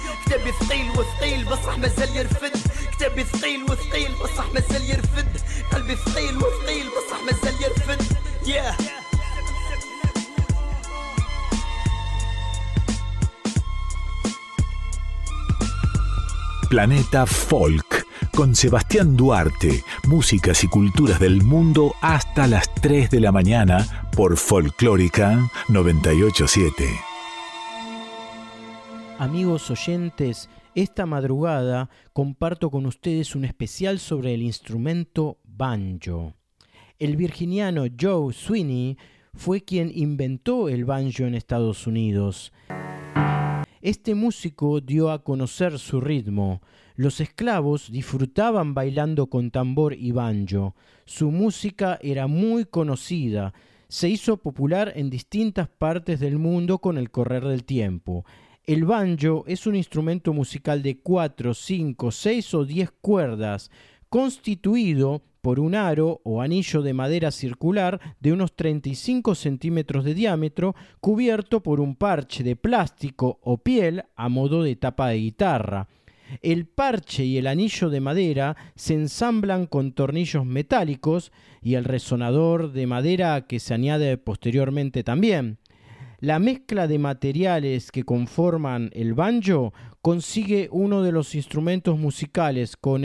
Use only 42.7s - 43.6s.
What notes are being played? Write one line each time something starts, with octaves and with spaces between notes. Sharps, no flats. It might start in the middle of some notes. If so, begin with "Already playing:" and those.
Already playing: F#2 D3 F#3
D2 D3 G3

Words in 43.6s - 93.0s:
Este músico dio a conocer su ritmo, los esclavos disfrutaban bailando con tambor y banjo. Su música era muy conocida. Se hizo popular en distintas partes del mundo con el correr del tiempo. El banjo es un instrumento musical de 4, 5, 6 o 10 cuerdas, constituido por un aro o anillo de madera circular de unos 35 centímetros de diámetro, cubierto por un parche de plástico o piel a modo de tapa de guitarra. El parche y el anillo de madera se ensamblan con tornillos metálicos y el resonador de madera que se añade posteriormente también. La mezcla de materiales que conforman el banjo consigue uno de los instrumentos musicales con